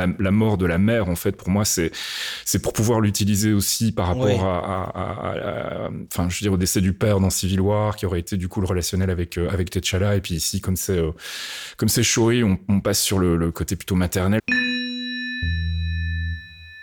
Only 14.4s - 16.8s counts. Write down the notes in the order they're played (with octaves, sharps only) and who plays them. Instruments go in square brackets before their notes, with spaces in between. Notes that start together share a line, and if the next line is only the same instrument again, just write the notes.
[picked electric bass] B3 [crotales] A6 D#7
[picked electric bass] E2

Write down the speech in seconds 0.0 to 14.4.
La, la mort de la mère, en fait, pour moi, c'est c'est pour pouvoir l'utiliser aussi par rapport Oui. à, à, à- à- à- enfin, je veux dire, au décès du père dans Civil War, qui aurait été du coup le relationnel avec euh, avec T'Challa, et puis ici, comme c'est euh, comme c'est Shuri, on, on passe sur le, le côté plutôt maternel.